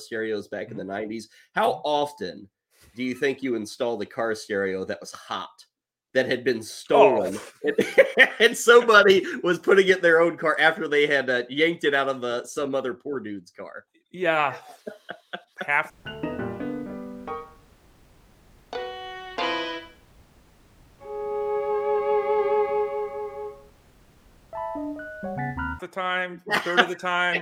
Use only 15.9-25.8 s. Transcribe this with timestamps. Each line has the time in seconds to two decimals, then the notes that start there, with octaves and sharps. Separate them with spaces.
16.05 D2 A3 F#6 F7
16.23 F1 E3 B3 D#5 A#5 E7
16.38 F#1 A#2 G3 G4 F#6
16.60 D3 A#3 B3
16.86 G3 B3
17.27 A#4 G5 C#6 D#6
18.73 F#4 B4 F#5
19.38 F3 C4 E4 F4 B4 D#5
21.03 G#4 C#5
24.53 E5 A5 B5
24.75 D4 D#5
24.96 D#5 F#6
25.23 G3 C#5 F#5
25.36 C#3 B3 F#5 G#5 A6 B6
25.56 D#2 C4 A#5 B5 F6 F#6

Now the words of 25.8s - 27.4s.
the time, third of the time,